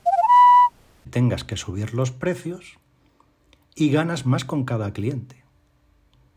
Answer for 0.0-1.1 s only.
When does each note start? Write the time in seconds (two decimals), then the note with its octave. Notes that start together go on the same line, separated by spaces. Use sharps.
0.06 F5
0.11 G5
0.17 F5
0.22 A5
0.28 B5